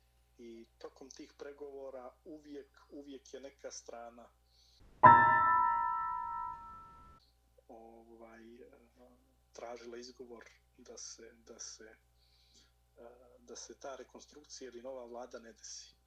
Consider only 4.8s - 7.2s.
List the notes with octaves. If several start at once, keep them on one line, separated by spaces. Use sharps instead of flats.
A#5 B5 E6 A6